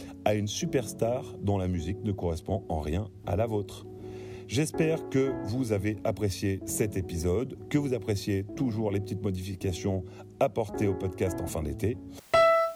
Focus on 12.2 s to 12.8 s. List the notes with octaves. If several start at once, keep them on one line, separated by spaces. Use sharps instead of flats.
E5